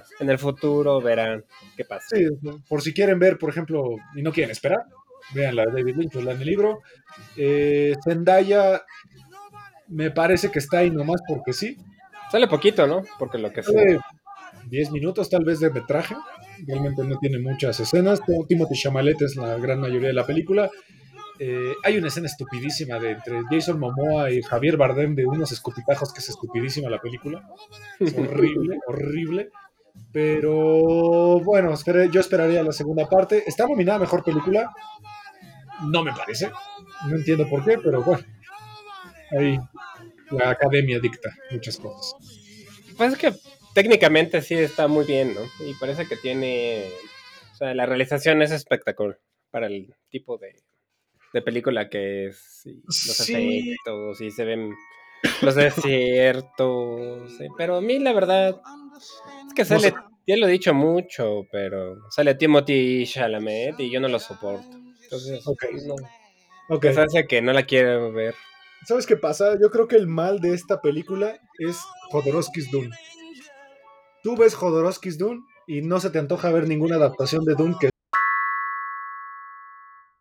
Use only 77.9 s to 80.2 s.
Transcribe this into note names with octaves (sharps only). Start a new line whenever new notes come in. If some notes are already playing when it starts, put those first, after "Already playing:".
C#6 E6 F#6 G#6 A6 B6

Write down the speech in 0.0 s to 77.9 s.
en el futuro verán qué pasa. Sí, por si quieren ver, por ejemplo, y no quieren esperar, vean la de David Lynch o lean el libro. Eh, Zendaya me parece que está ahí nomás porque sí. Sale poquito, ¿no? Porque lo que Sale 10 minutos tal vez de metraje. Realmente no tiene muchas escenas. Timothy Chamalet es la gran mayoría de la película. Eh, hay una escena estupidísima de entre Jason Momoa y Javier Bardem de unos escupitajos que es estupidísima la película. Es horrible, horrible. Pero bueno, yo esperaría la segunda parte. Está nominada a mejor película. No me parece. No entiendo por qué, pero bueno. Ahí la academia dicta muchas cosas. Pues es que técnicamente sí está muy bien, ¿no? Y parece que tiene. O sea, la realización es espectacular para el tipo de, de película que es. los Sí. efectos y se ven los desiertos. sí, Pero a mí, la verdad, es que sale. Ya lo he dicho mucho, pero sale Timothy Chalamet y yo no lo soporto. Entonces, Ok. no. Ok. Me hace que no la quiero ver. ¿Sabes qué pasa? Yo creo que el mal de esta película es Jodorowsky's Dune. Tú ves Jodorowsky's Dune y no se te antoja ver ninguna adaptación de Dune que